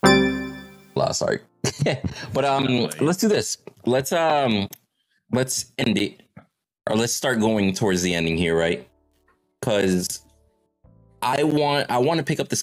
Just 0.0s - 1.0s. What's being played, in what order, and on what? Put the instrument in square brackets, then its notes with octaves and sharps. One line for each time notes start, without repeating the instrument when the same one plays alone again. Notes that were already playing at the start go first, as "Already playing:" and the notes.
[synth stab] D2 G3 C4 A6 D7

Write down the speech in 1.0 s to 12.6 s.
Lost Ark. but um let's do this. Let's um let's end it. Or let's start going towards the ending here, right? Cuz I want I want to pick up this